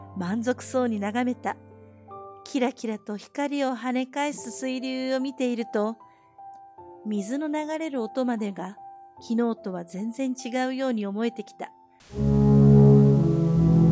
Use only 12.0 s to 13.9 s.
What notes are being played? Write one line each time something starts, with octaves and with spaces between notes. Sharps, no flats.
C#2 C#3 G#3
E3
C#2 B2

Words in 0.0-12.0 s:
満足そうに眺めた。キラキラと光を跳ね返す水流を見ていると、水の流れる音までが昨日とは全然違うように思えてきた。